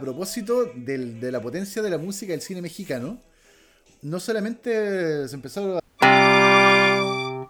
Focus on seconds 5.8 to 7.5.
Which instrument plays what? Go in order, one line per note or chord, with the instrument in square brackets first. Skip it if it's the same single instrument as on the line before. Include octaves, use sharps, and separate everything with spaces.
[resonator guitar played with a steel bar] C3 [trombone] G3 [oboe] F4 [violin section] D6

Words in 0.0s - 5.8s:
propósito de la potencia de la música del cine mexicano, no solamente se empezó a